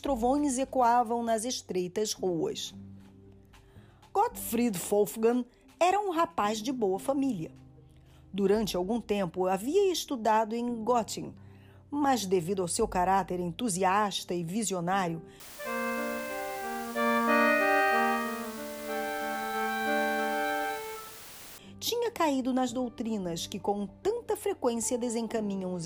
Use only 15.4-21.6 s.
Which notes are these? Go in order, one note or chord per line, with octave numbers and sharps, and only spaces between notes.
D5
A#3 C5
D4
G4
A#3
A#3 D5
D4 D#5
G4
A#3
A3
D4
A4 G5
A3
A3
D4
A4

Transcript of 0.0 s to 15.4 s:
trovões ecoavam nas estreitas ruas. Gottfried Wolfgang era um rapaz de boa família. Durante algum tempo havia estudado em Göttingen, mas devido ao seu caráter entusiasta e visionário,